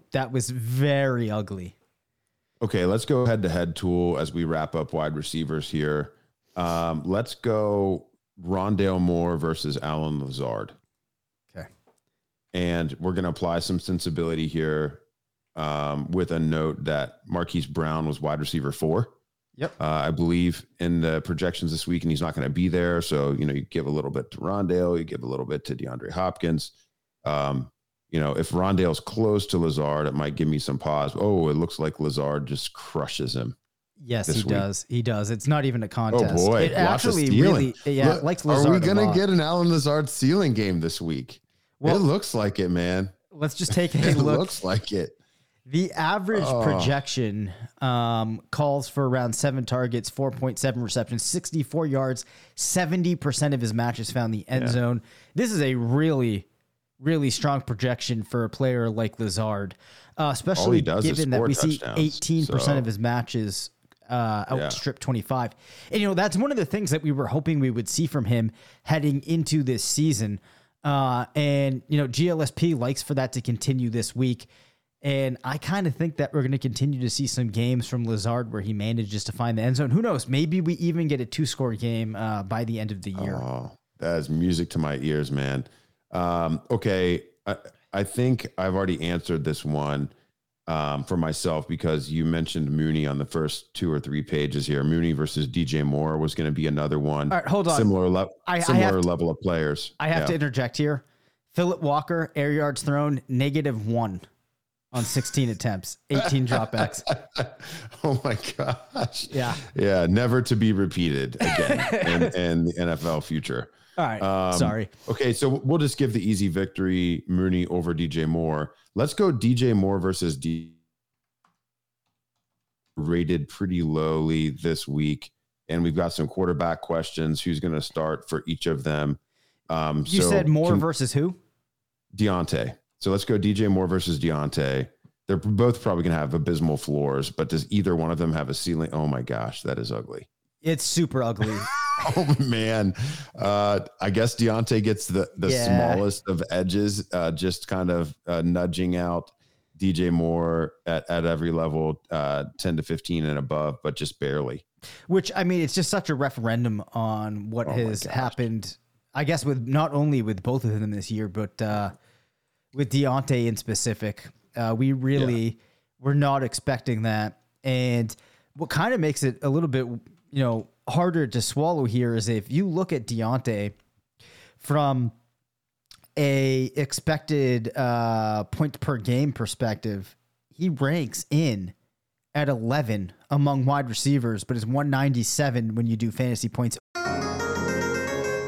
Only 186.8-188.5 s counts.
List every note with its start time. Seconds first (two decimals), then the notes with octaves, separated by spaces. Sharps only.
186.95 F4
187.05 F1 F2 C#3 G#3 D#4 F#4
187.22 G#4
187.40 A#4
187.55 F2 C3 F3 G#3 C4 A#4
187.68 C5
187.81 A#4
187.94 C5
188.07 C#2 C#3 G#3 C#5
188.24 C5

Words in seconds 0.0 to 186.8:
that was very ugly. Okay, let's go head to head tool as we wrap up wide receivers here. Um, let's go Rondale Moore versus Allen Lazard. Okay. And we're going to apply some sensibility here um, with a note that Marquise Brown was wide receiver four. Yep. Uh, I believe in the projections this week, and he's not going to be there. So, you know, you give a little bit to Rondale, you give a little bit to DeAndre Hopkins. Um, you know, if Rondale's close to Lazard, it might give me some pause. Oh, it looks like Lazard just crushes him. Yes, he week. does. He does. It's not even a contest. Oh boy, it actually really, yeah, Look, likes Lazard. Are we going to get an Allen Lazard ceiling game this week? Well, it looks like it, man. Let's just take a look. it look. looks like it. The average oh. projection um, calls for around seven targets, 4.7 receptions, 64 yards, 70% of his matches found the end yeah. zone. This is a really, really strong projection for a player like Lazard, uh, especially given that we see 18% so. of his matches uh, outstrip yeah. 25. And, you know, that's one of the things that we were hoping we would see from him heading into this season. Uh, and, you know, GLSP likes for that to continue this week. And I kind of think that we're going to continue to see some games from Lazard where he manages to find the end zone. Who knows? Maybe we even get a two score game uh, by the end of the year. Oh, that is music to my ears, man. Um, okay. I, I, think I've already answered this one um, for myself because you mentioned Mooney on the first two or three pages here. Mooney versus DJ Moore was going to be another one. All right, hold on. Similar, le- I, similar I level of players. I have yeah. to interject here. Philip Walker, air yards thrown, negative one on 16 attempts, 18 dropbacks. oh my gosh. Yeah. Yeah. Never to be repeated again in, in, the NFL future. All right. Um, Sorry. Okay. So we'll just give the easy victory Mooney over DJ Moore. Let's go DJ Moore versus D. Rated pretty lowly this week. And we've got some quarterback questions. Who's going to start for each of them? Um, you so said Moore can, versus who? Diontae. So let's go DJ Moore versus Diontae. They're both probably going to have abysmal floors, but does either one of them have a ceiling? Oh my gosh, that is ugly. It's super ugly. oh man, uh, I guess Diontae gets the the yeah. smallest of edges, uh, just kind of uh, nudging out DJ Moore at, at every level, uh, ten to fifteen and above, but just barely. Which I mean, it's just such a referendum on what oh has happened. I guess with not only with both of them this year, but uh, with Diontae in specific. Uh, we really yeah. were not expecting that. And what kind of makes it a little bit, you know, harder to swallow here is if you look at Diontae from a expected uh, point per game perspective, he ranks in at 11 among wide receivers, but is 197 when you do fantasy points